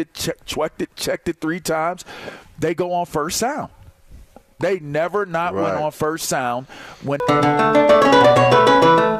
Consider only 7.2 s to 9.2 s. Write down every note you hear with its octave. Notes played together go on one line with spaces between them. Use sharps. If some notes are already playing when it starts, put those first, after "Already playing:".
Already playing: B4
D3
D3
A3
D4
A3 D5
C#4 C#5
B4
B2 D5
B2 C#5
A3 B4
C#4 B4
E3 B4
A3